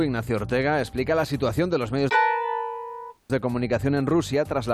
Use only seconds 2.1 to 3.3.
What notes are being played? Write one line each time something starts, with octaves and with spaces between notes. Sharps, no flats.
A#4 B4 A5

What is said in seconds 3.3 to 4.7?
de comunicación en Rusia tras la